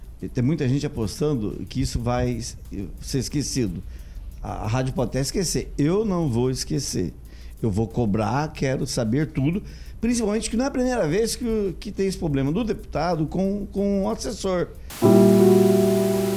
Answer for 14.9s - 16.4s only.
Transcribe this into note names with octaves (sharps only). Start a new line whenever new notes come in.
A#2 G3 E4
F#4